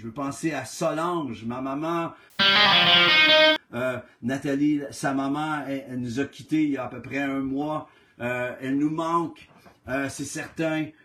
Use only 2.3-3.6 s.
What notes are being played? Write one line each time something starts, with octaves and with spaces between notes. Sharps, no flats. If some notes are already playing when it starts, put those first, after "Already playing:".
G3
G#3
G3
F3
F3
D#4
D#4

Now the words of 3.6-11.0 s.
Euh, Nathalie, sa maman, elle, nous a quittés il y a à peu près un mois. Euh, elle nous manque, euh, c'est certain,